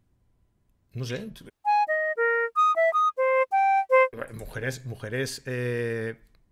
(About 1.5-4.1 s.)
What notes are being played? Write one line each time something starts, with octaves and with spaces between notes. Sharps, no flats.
G#5
D#5
A#4
D#6
E5
D#6
C5
G5
C5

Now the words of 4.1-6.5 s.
mujeres, mujeres eh,